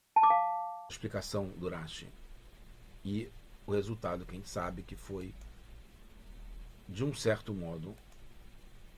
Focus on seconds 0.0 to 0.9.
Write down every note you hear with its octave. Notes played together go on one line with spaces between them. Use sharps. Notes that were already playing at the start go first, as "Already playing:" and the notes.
A5
D6
F5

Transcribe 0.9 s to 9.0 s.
explicação do Rashi. E o resultado que a gente sabe que foi, de um certo modo,